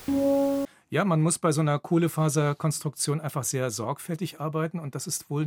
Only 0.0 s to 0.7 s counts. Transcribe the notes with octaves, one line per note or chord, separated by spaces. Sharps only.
C#4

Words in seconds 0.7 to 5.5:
Ja, man muss bei so einer Kohlefaserkonstruktion einfach sehr sorgfältig arbeiten und das ist wohl